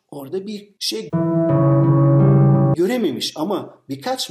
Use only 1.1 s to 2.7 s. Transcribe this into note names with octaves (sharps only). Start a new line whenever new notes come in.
E3
C#3
C#3
G3
C#3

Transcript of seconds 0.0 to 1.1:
Orada bir şey